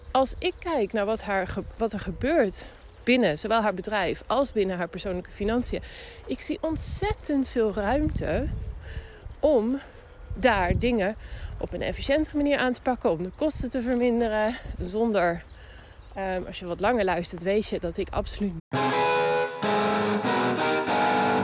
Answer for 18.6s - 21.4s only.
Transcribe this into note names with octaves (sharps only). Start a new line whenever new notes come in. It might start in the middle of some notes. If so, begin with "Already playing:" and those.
C3 G#4 C5
G#4 B4
G#3 G#4 A4 C5 E5
B2 G#3 C4 F#4 A#4 B4
D#4 G4 A#4
G2 B3 D#4 A4 F5 G#5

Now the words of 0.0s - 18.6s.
als ik kijk naar wat, haar, wat er gebeurt binnen zowel haar bedrijf als binnen haar persoonlijke financiën, ik zie ontzettend veel ruimte om daar dingen op een efficiëntere manier aan te pakken, om de kosten te verminderen, zonder Ehm, als je wat langer luistert, weet je dat ik absoluut